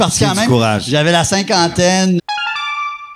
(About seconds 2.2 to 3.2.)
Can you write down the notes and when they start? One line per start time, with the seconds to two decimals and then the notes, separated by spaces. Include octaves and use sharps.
2.29 G#5
2.37 F6
2.46 A5
2.55 D6